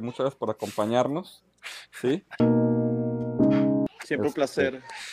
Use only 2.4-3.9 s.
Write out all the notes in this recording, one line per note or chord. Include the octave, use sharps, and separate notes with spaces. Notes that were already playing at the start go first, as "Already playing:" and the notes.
Already playing: B2 A#3 D#4
C#3 G#3 D#4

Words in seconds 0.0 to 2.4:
muchas gracias por acompañarnos, ¿sí?